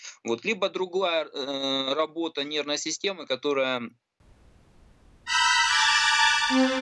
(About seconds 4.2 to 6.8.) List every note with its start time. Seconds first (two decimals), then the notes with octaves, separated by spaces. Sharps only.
5.25 A#5 B5 E6 F#6 G6 B6
5.64 A5 A#5 D6 F#6 G#6 A6
6.49 C4